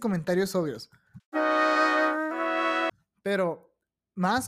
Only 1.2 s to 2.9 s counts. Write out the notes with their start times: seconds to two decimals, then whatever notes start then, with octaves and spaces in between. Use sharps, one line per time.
1.33 C#4 D#4 F#4 B4 D#5
2.31 B3 E4 F#4 C#5 E5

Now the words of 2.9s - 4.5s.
Pero más